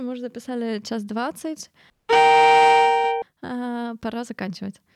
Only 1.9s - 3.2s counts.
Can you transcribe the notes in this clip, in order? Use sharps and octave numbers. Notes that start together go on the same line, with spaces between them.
A#4 G5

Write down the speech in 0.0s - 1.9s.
Мы уже записали час двадцать.